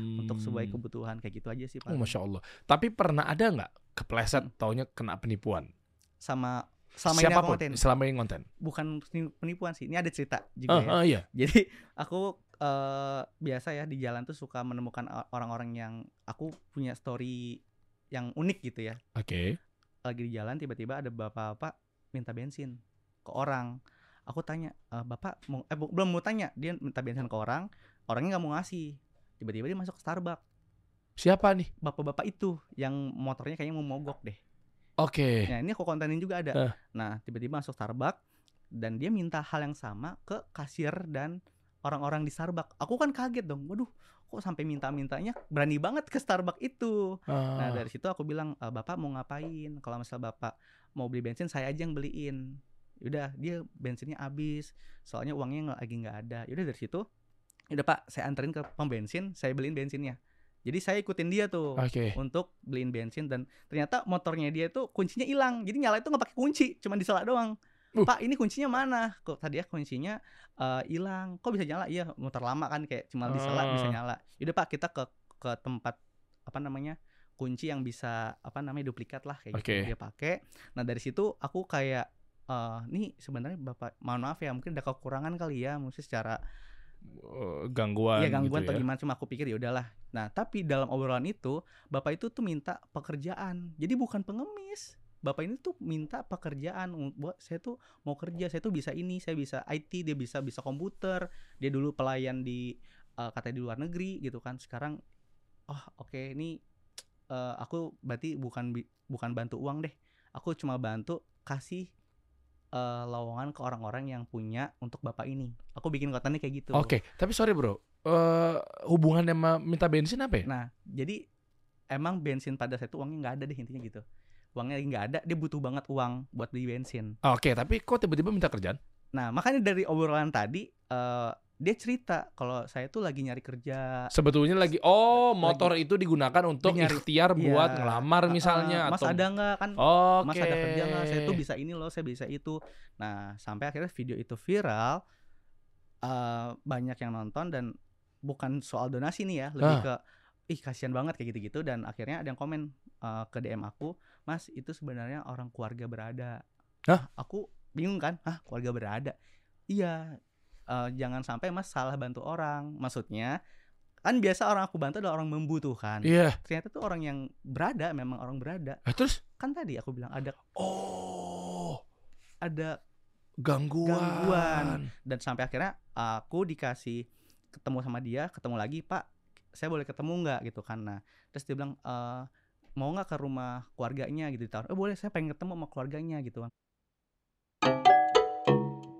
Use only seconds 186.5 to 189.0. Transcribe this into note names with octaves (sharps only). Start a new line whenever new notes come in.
C3 D#4 G#5 D6 D#6
G4 D5 F#5
G#4 A4 B4
C#2 E4